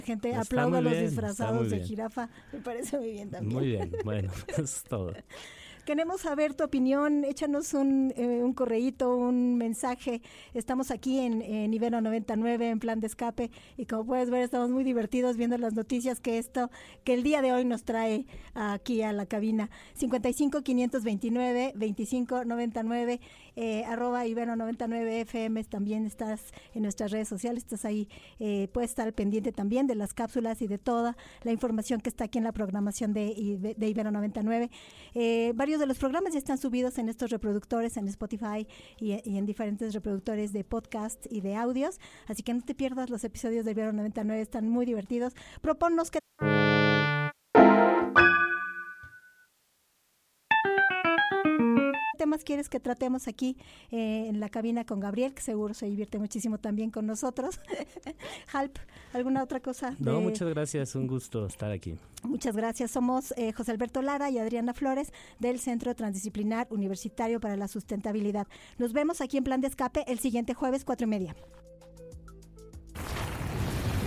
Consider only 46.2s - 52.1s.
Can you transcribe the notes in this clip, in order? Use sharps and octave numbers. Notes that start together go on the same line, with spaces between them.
G#2 D3 D4
G#3 C4 E4 F4 A4 A#4
D6 F#6 G#6 D#7
A5
G4
G5
F#4
E4
G#5
G4
D#4
A#3
C#4
A5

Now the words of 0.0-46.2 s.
gente. Está Aplaudo a los bien, disfrazados de jirafa. Me parece muy bien también. Muy bien, bueno, es todo. Queremos saber tu opinión, échanos un, eh, un correíto, un mensaje. Estamos aquí en, en Ibero 99 en plan de escape y como puedes ver estamos muy divertidos viendo las noticias que esto, que el día de hoy nos trae aquí a la cabina. 55 529 25 99 eh, arroba Ibero 99 FM también estás en nuestras redes sociales, estás ahí, eh, puedes estar pendiente también de las cápsulas y de toda la información que está aquí en la programación de Ibero 99. Eh, varios de los programas ya están subidos en estos reproductores, en Spotify y, y en diferentes reproductores de podcast y de audios. Así que no te pierdas los episodios de Ibero 99, están muy divertidos. Proponnos qué